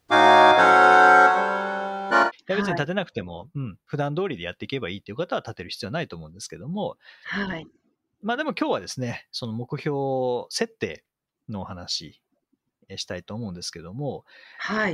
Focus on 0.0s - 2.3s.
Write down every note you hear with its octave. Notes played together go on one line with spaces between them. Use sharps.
A2 D#4 F#4 F5 G#5 D6
F#3 C#4 A4 C5 C#5 F#5
G3
A3 C#4 F4 A#4 D5 F#6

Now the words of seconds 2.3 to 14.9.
や別に立てなくても、うん、普段通りでやっていけばいいっていう方は立てる必要はないと思うんですけども、はい。まあでも今日はですね、その目標設定のお話えしたいと思うんですけども、はい。